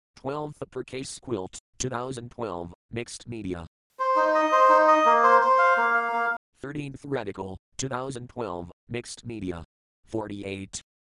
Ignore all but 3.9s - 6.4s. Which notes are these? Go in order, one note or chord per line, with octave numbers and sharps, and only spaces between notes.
C5
D#4
D#5
C5
D#4
D#5
A#3
C5
C5
F5
A#3
F5
A#3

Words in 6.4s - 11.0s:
13th Radical, 2012, Mixed Media. 48.